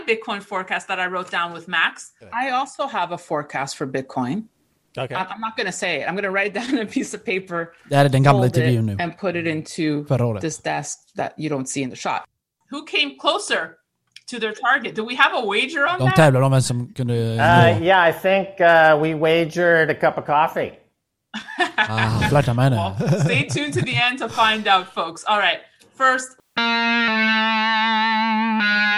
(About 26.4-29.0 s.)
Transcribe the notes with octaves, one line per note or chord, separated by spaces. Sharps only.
A#3
A3
G#3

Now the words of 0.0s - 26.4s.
Bitcoin forecast that I wrote down with Max. I also have a forecast for Bitcoin. Okay. I- I'm not going to say it. I'm going to write it down on a piece of paper, Det här är den gamla fold intervjun it, nu. and put it into Förra this desk that you don't see in the shot. Who came closer to their target? Do we have a wager on De that? tävlar om vem som kunde Uh, nå. yeah, I think uh, we wagered a cup of coffee. Ah, han flörtar. Well, stay tuned to the end to find out, folks. All right. First,